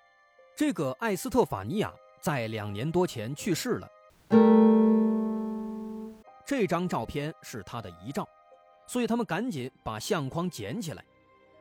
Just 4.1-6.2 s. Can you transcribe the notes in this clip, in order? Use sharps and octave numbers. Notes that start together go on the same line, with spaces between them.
G3 A3 A#4